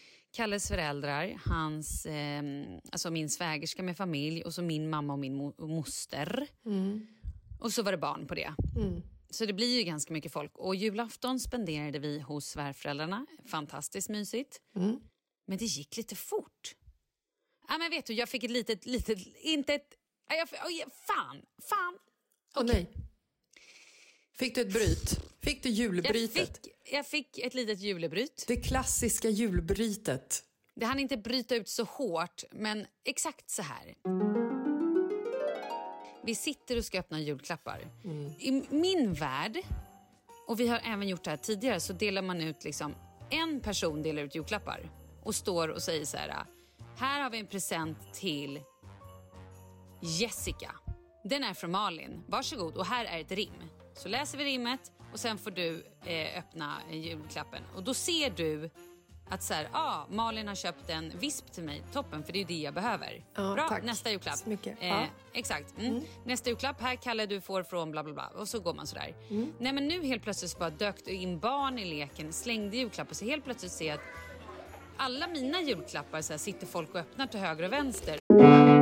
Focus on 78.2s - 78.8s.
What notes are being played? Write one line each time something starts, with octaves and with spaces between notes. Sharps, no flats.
G#3
D3 B3